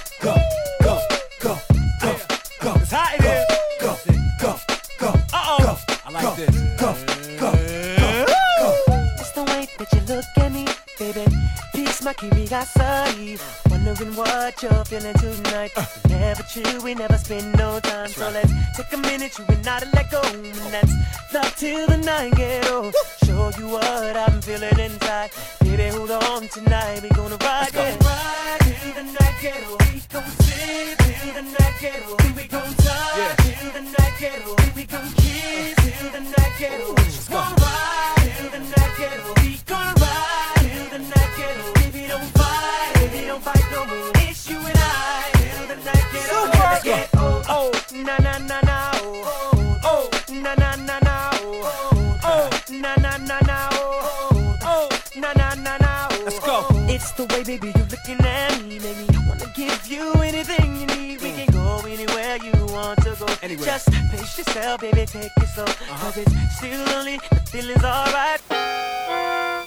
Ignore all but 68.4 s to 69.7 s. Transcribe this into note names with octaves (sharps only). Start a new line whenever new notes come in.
C4 G#4 A#4 F#5 G5 D#6
F4 B4 F5 D6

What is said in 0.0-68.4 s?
go, go, go, go, go. It's hot in here. Go, go, go. Uh oh. I like this. Go, go, go, go. It's the way that you look at me, baby. Piece my curiosity. What you're feeling tonight. Never true, we never spend no time. So let's take a minute, you and I to let go. And that's love till the night get old. Show you what I'm feeling inside. Baby, hold on tonight. We gonna ride, yeah. Ride till the night get old. We gon' sit till the night get old. We gon' touch yeah. till the night get old. We gon' kiss till the night get old. Just gonna ride till the night get old. We gon' ride till the night get old. Baby, don't don't fight no more. It's you and I till the night get old. Let's get old. Oh, na na na na. Oh, oh, na na na na. Oh, oh, na na na na. Oh, oh, na na na na. Oh. Let's go. It's the way, baby, you're looking at me, baby. Wanna give you anything you need. We mm. can go anywhere you want to go. Anywhere. Just pace yourself, baby, take it slow. Uh-huh. Cause it's still early, the feeling's alright.